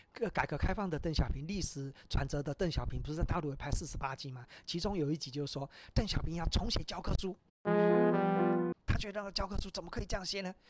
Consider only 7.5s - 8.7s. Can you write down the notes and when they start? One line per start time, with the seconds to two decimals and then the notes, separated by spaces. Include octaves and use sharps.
7.66 F3 G#3
7.89 B3 F4
8.12 F3 G3
8.36 B3 F4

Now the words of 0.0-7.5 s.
改革开放的邓小平，历史转折的邓小平，不是在大陆也拍四十八集吗？其中有一集就是说，邓小平要重写教科书。